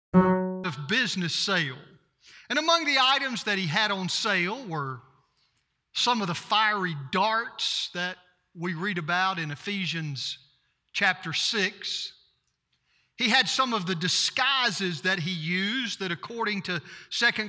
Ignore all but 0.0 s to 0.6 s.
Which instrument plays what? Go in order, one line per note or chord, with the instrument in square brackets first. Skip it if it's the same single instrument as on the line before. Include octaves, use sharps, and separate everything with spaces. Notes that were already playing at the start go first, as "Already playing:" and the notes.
[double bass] F#3